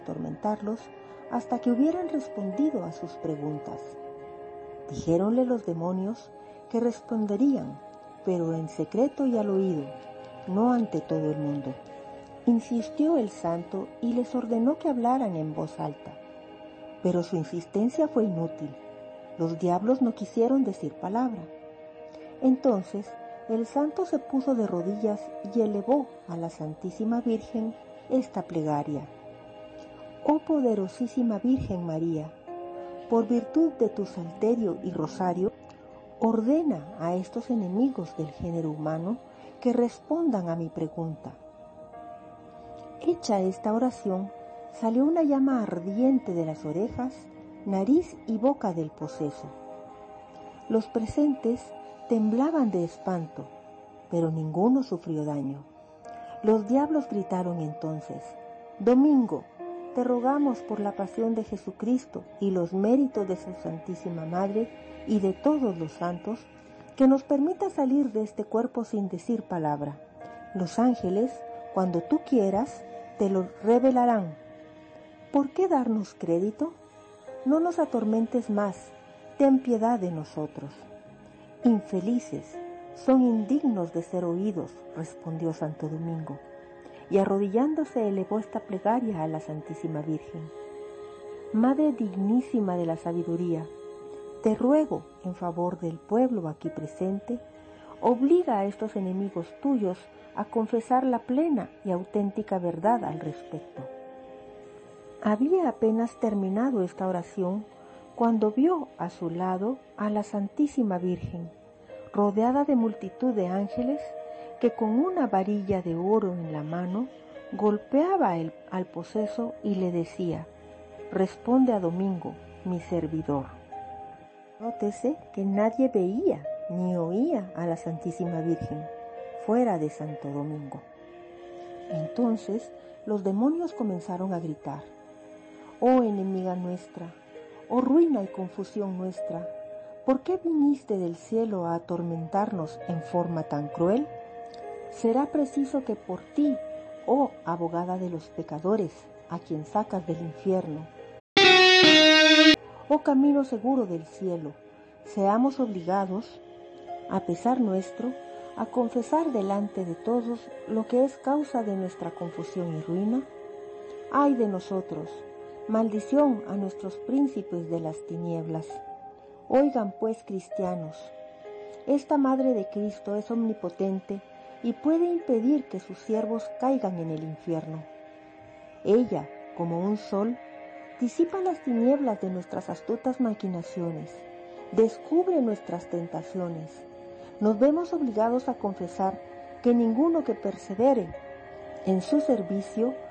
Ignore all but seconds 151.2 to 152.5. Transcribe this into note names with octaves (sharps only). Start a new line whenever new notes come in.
G4
F#4
D#4